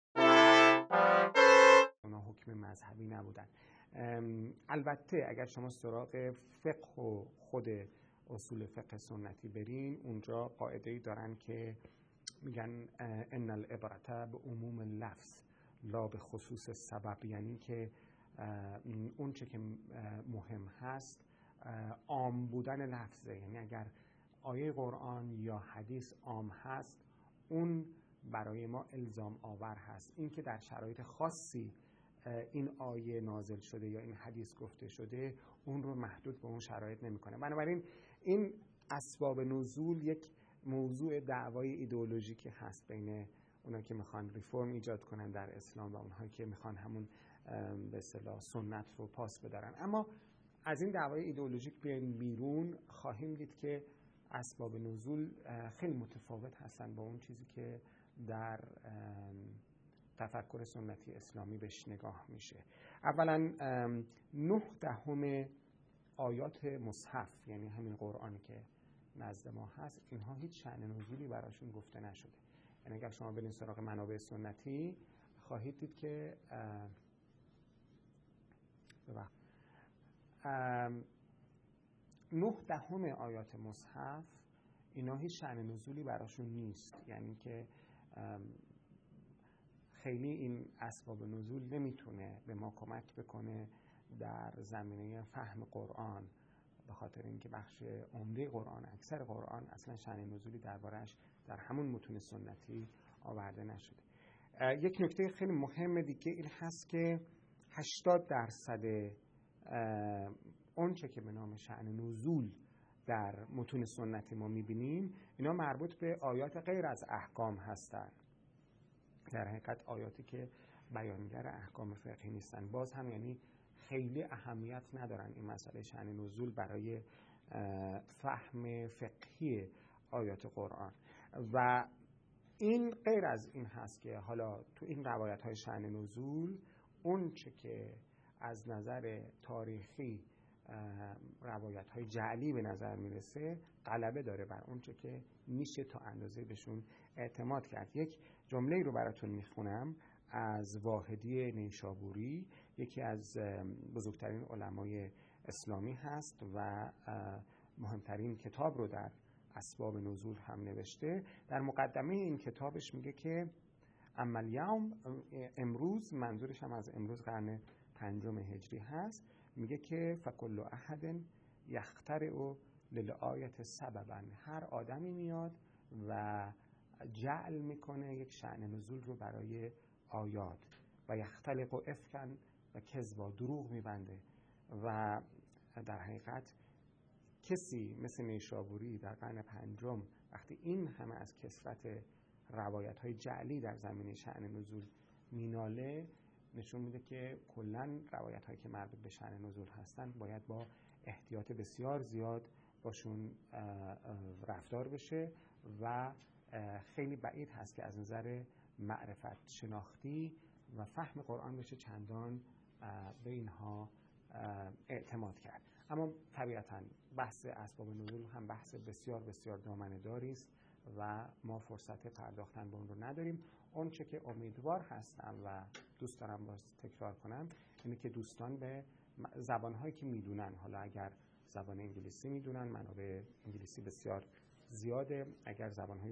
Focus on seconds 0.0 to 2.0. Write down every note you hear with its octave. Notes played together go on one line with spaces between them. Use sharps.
C3 E4 A4
F3 G3 B3
C#4 A4 B4 C5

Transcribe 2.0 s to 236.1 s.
اونا حکم مذهبی نبودن. البته اگر شما سراغ فقه و خود اصول فقه سنتی برین اونجا قاعده ای دارن که میگن ان العبرت به عموم لفظ لا به خصوص سبب. یعنی که اون چه که مهم هست عام بودن لفظه. یعنی اگر آیه قرآن یا حدیث عام هست اون برای ما الزام آور هست. اینکه در شرایط خاصی این آیه نازل شده یا این حدیث گفته شده اون رو محدود به اون شرایط نمی‌کنه. بنابراین این اسباب نزول یک موضوع دعوای ایدئولوژیکی هست بین اونا که می‌خوان ریفرم ایجاد کنن در اسلام و اونهایی که می‌خوان همون به اصطلاح سنت رو پاس بدارن. اما از این دعوای ایدئولوژیک بیاین بیرون خواهیم دید که اسباب نزول خیلی متفاوت هستن با اون چیزی که در تفکر سنتی اسلامی بهش نگاه میشه. اولا نه دهم آیات مصحف یعنی همین قرآنی که نزد ما هست اینها هیچ شعن نزولی براشون گفته نشده. یعنی اگر شما برین سراغ منابع سنتی خواهید دید که نه دهم آیات مصحف اینا هیچ شعن نزولی براشون نیست. یعنی که خیلی این اسباب نزول نمی‌تونه به ما کمک بکنه در زمینه فهم قرآن. به خاطر اینکه بخش عمده قرآن اکثر قرآن اصلا شأن نزولی دربارش در همون متون سنتی آورده نشده. یک نکته خیلی مهم دیگه این هست که 80 درصد اونچه که به نام شعن نزول در متون سنتی ما می‌بینیم اینا مربوط به آیات غیر از احکام هستند در حقیقت آیاتی که بیانگر احکام فقهی نیستن. باز هم یعنی خیلی اهمیت ندارن این مسئله شأن نزول برای فهم فقهی آیات قرآن. و این غیر از این هست که حالا تو این روایت های شأن نزول اون چه که از نظر تاریخی روایت های جعلی به نظر می‌رسه غلبه داره بر اونچه که میشه تا اندازه بهشون اعتماد کرد. یک جمله رو براتون می‌خونم. از واحدی نیشابوری یکی از بزرگترین علمای اسلامی هست و مهمترین کتاب رو در اسباب نزول هم نوشته. در مقدمه این کتابش میگه که یوم امروز منظورش هم از امروز قرن پنجم هجری هست میگه که فکل احد یختر او للآیت سببا هر آدمی میاد و جعل می‌کنه یک شعن نزول رو برای آیات و یختلق و افکن و کذبا دروغ میبنده و در حقیقت کسی مثل نیشابوری در قرن پنجم وقتی این همه از کسرت روایت های جعلی در زمینه شعن نزول میناله نشون میده که کلا روایت هایی که مربوط به شعن نزول هستن باید با احتیاط بسیار زیاد باشون رفتار بشه و خیلی بعید هست که از نظر معرفت شناختی و فهم قرآن بشه چندان به اینها اعتماد کرد. اما طبیعتا بحث اسباب نزول هم بحث بسیار بسیار دامنه داری است و ما فرصت پرداختن به اون رو نداریم. اون چه که امیدوار هستم و دوست دارم باز تکرار کنم اینه که دوستان به زبانهایی که می‌دونن حالا اگر زبان انگلیسی می‌دونن منابع انگلیسی بسیار زیاده اگر زبانهای